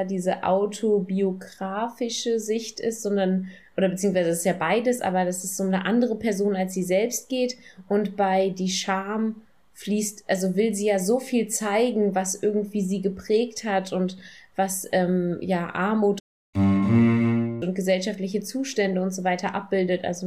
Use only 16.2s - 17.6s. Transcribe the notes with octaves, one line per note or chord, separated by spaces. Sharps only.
G2
A#2